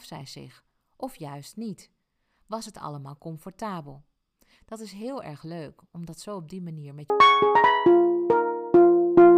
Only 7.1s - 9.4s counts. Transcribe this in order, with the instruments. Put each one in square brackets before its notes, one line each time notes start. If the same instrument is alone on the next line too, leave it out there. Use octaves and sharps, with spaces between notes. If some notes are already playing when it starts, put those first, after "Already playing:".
Already playing: [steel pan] G#4
C#6
G#4
A#5
B5
F4
A#4
F4
F4